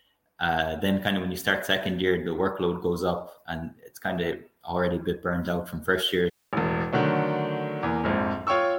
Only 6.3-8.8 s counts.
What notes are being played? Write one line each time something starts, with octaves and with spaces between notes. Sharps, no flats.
E1 A1
D3 D#3 F#3 A3
E2 A#3
A#1 F2 G#2
F4 C#5 G5 C#6 E6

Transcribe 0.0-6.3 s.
uh, then kind of when you start second year, the workload goes up and it's kind of already a bit burned out from first year.